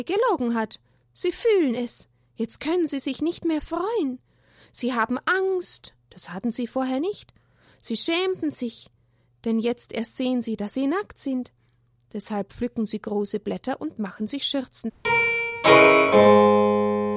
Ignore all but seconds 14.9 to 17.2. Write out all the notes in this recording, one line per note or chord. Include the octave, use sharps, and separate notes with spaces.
A#4
C#4 D#4 E4 G#4 A#4 B4
G#2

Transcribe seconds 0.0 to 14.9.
gelogen hat. Sie fühlen es. Jetzt können sie sich nicht mehr freuen. Sie haben Angst. Das hatten sie vorher nicht. Sie schämten sich. Denn jetzt erst sehen sie, dass sie nackt sind. Deshalb pflücken sie große Blätter und machen sich Schürzen